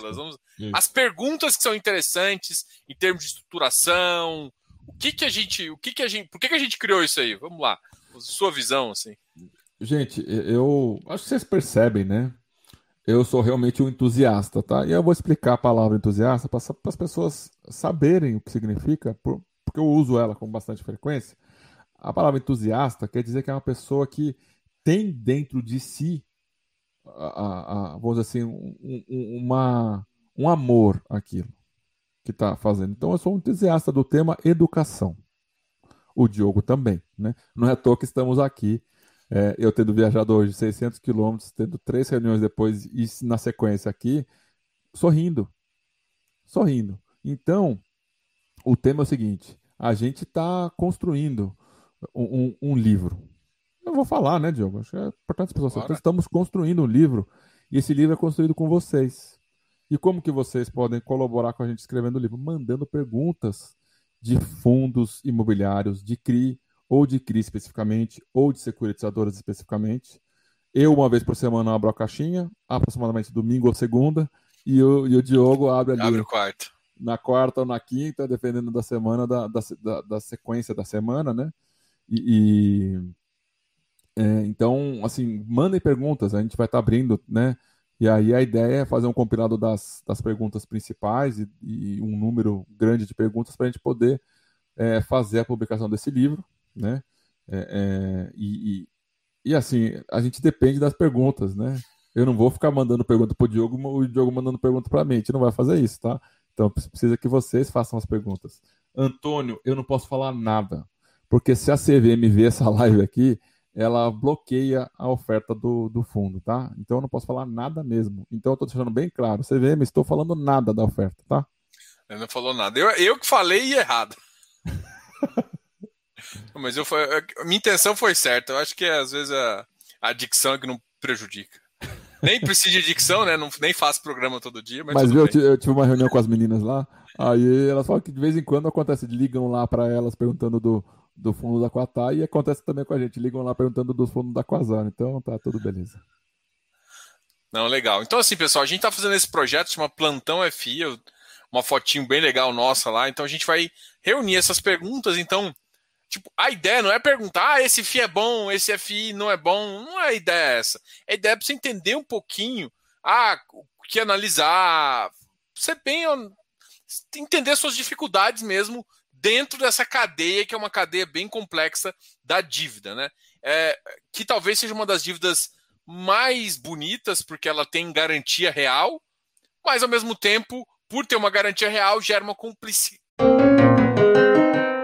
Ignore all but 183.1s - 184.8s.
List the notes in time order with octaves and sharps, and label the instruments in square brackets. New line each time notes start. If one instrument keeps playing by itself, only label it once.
[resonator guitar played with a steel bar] A#3 [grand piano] C4
[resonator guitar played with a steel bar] A#2 [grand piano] C#4
[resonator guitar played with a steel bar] A#2 [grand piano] C4
[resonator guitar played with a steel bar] A#2 [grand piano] B3
[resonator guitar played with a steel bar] G#3
C4
D#4
C4